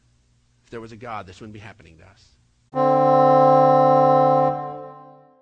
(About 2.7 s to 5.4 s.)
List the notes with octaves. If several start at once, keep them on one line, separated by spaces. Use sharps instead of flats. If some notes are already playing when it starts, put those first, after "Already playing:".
D3 C4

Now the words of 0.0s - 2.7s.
If there was a God, this wouldn't be happening to us.